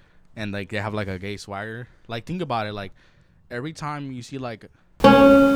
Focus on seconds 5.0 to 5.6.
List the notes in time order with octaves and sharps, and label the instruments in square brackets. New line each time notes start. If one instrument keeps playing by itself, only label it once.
[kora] C#4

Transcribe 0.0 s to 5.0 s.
and like they have like a gay swagger. Like think about it. Like every time you see like,